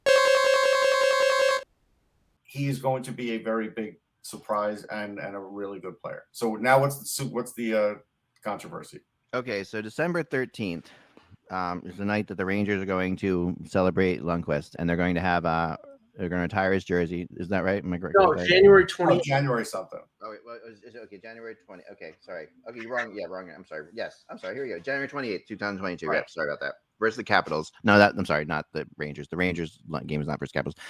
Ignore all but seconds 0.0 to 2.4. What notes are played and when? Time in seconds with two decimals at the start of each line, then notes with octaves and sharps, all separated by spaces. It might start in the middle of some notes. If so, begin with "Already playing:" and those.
0.06 C5 C#5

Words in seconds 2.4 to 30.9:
he is going to be a very big surprise and and a really good player. So now what's the what's the uh, controversy? Okay, so December 13th, um, is the night that the Rangers are going to celebrate Lundqvist, and they're going to have uh, they're going to retire his jersey. Is that right? Am I correct? No, Right? January Oh, twenty. January something. Oh, wait, what is, is it okay? January 20. Okay, sorry. Okay, you're wrong. Yeah, wrong. I'm sorry. Yes, I'm sorry. Here we go. January 28th, 2022. Right. Yep, sorry about that. Versus the Capitals. No, that I'm sorry, not the Rangers. The Rangers li- game is not versus Capitals.